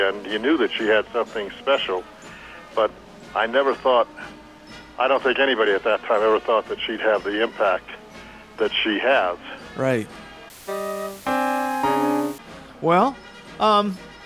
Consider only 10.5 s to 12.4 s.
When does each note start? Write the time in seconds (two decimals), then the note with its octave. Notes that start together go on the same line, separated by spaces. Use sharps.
10.68 G3 D#5
11.27 C4 D4 G#5
11.83 C#3 C4 D4 A#5